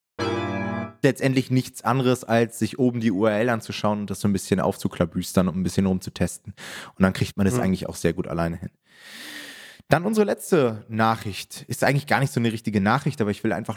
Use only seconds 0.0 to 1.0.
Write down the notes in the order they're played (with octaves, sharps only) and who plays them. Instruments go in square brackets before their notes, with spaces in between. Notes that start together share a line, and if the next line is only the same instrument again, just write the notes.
[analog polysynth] G2 A#2 E4 G#5 D6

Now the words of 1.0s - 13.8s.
letztendlich nichts anderes, als sich oben die URL anzuschauen und das so ein bisschen aufzuklabüstern, um ein bisschen rumzutesten. Und dann kriegt man das mhm. eigentlich auch sehr gut alleine hin. Dann unsere letzte Nachricht. Ist eigentlich gar nicht so eine richtige Nachricht, aber ich will einfach